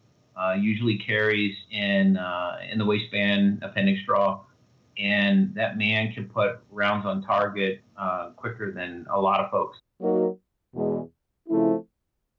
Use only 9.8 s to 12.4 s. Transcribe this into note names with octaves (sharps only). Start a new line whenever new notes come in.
F#3 A#3 D#4 F#4 A#4
E2 B2 G#3
C#3 F3 A3 C4 E4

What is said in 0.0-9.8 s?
Uh, usually carries in uh, in the waistband appendix draw, and that man can put rounds on target uh, quicker than a lot of folks